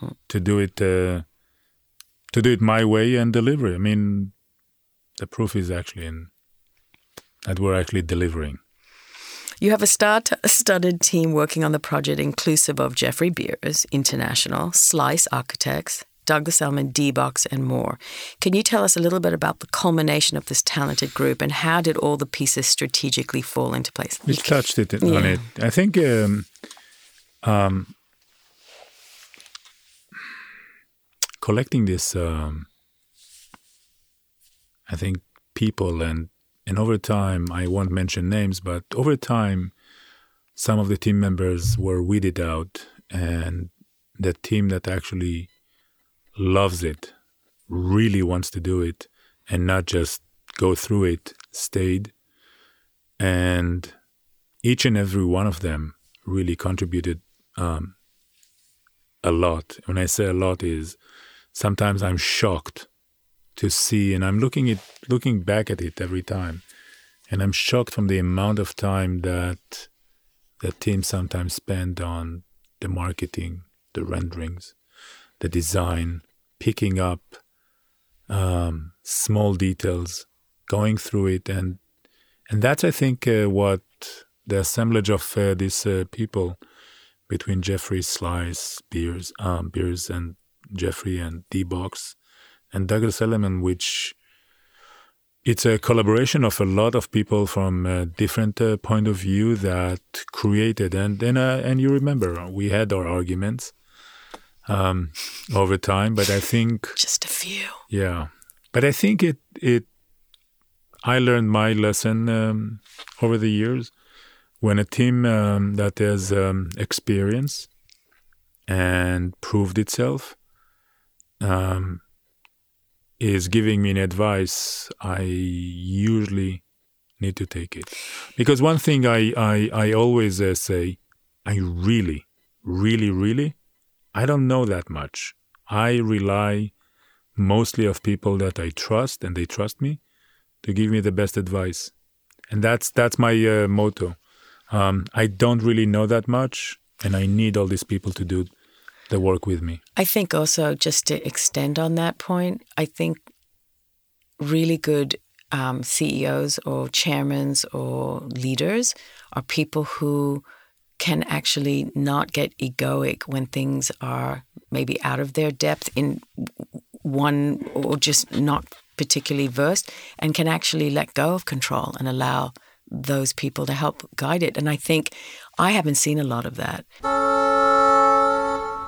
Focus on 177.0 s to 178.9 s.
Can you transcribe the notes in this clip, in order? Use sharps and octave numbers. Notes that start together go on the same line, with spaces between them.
C#4 A4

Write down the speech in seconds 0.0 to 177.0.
to do it uh, to do it my way and deliver. I mean, the proof is actually in that we're actually delivering. You have a star-studded team working on the project, inclusive of Jeffrey Beers International, SLCE Architects, Douglas Elliman, D-Box, and more. Can you tell us a little bit about the culmination of this talented group and how did all the pieces strategically fall into place? We touched it yeah. on it. I think um, um, collecting this, um, I think people and and over time, I won't mention names, but over time, some of the team members were weeded out, and the team that actually loves it, really wants to do it, and not just go through it, stayed. And each and every one of them really contributed um, a lot. When I say a lot, is sometimes I'm shocked to see, and I'm looking at looking back at it every time, and I'm shocked from the amount of time that the team sometimes spend on the marketing, the renderings, the design, picking up um, small details, going through it, and and that's I think uh, what the assemblage of uh, these uh, people between Jeffrey SLCE, Beers, um, Beers, and Jeffrey and D Box and Douglas Elliman, which it's a collaboration of a lot of people from a different uh, point of view that created and and uh, and you remember we had our arguments um, over time, but I think just a few. Yeah, but I think it it I learned my lesson um, over the years when a team um, that has um, experience and proved itself um, is giving me an advice, I usually need to take it. Because one thing I, I, I always uh, say, I really, really, really, I don't know that much. I rely mostly of people that I trust and they trust me to give me the best advice. And that's that's my uh, motto. Um, I don't really know that much, and I need all these people to do the work with me. I think also just to extend on that point, I think really good um, CEOs or chairmen or leaders are people who can actually not get egoic when things are maybe out of their depth in one or just not particularly versed and can actually let go of control and allow those people to help guide it. And I think I haven't seen a lot of that.